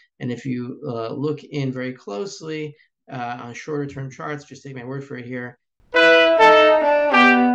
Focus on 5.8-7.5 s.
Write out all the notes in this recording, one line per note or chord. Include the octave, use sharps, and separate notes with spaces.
E4 B4
D#4 A4
D4
B3 G4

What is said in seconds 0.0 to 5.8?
And if you uh, look in very closely uh, on shorter term charts, just take my word for it here,